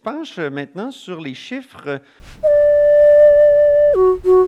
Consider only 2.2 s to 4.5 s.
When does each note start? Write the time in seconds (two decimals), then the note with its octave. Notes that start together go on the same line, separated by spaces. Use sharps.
2.43 D#5
2.47 D5
3.95 F#4
4.25 F#4